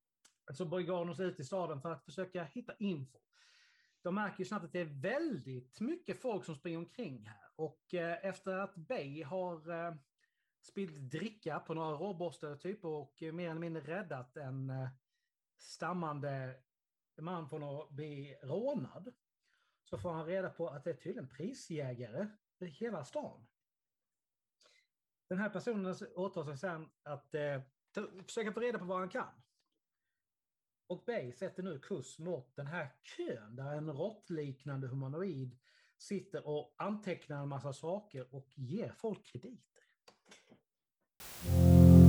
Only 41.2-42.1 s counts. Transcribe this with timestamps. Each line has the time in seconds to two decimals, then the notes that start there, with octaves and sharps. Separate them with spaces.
41.44 F2 C3 F3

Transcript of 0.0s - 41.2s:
Så begav de sig ut i staden för att försöka hitta info. De märker ju snabbt att det är väldigt mycket folk som springer omkring här. Och eh, efter att Bay har eh, spillt dricka på några råborstade typ och eh, mer eller mindre räddat en eh, stammande man från att bli rånad. Så får han reda på att det är tydligen prisjägare i hela stan. Den här personen åtar sig sen att eh, ta, försöka få reda på vad han kan. Och Bay sätter nu kurs mot den här kön där en råttliknande humanoid sitter och antecknar en massa saker och ger folk krediter.